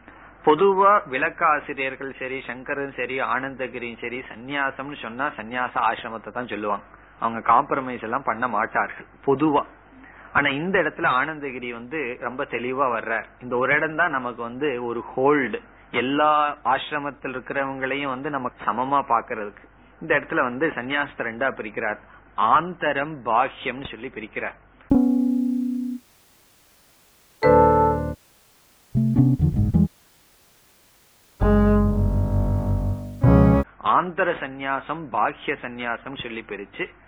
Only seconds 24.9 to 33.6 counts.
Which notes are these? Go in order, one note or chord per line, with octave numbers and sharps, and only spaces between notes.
B3 C#4
D#1 D4 A4 B4 C5
C3 A3
C3 B3 C#4 D4
E2 D3 F3
F#1 B1 G#2
E2 E3 G3 G#3
F#1 G#3
G1
C#2 B2 F3 C#4